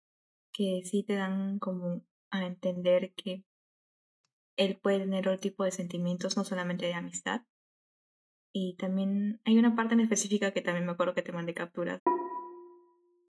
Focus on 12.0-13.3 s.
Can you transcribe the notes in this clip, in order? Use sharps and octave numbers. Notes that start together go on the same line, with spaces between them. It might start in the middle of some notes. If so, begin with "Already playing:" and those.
F4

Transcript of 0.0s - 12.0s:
que sí te dan como a entender que él puede tener otro tipo de sentimientos, no solamente de amistad. Y también hay una parte en específica que también me acuerdo que te mandé capturas